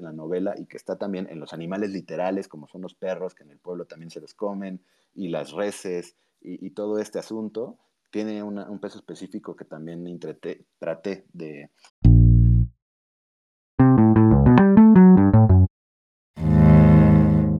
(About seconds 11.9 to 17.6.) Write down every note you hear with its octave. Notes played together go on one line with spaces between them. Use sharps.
A#1
C3
A2
A2
C#2
B2
G3
A3
F#3
G2
A2
F#2
D#2 G#2